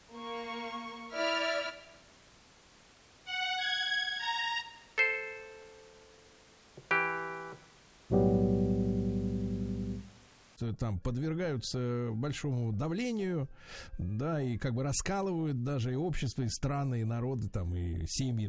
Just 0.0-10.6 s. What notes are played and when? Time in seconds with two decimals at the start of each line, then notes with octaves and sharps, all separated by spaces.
0.15 A#3 C#6
1.13 E4 D5 E5 F6 B6
3.25 F#5
3.57 G#6
4.18 A#5
4.98 A4 C5
6.91 E3 G4
8.10 B1 A2 F#3 G3 B3 G4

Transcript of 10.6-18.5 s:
э, там подвергаются большому давлению, да, и как бы раскалывают даже и общество, и страны, и народы, там, и семьи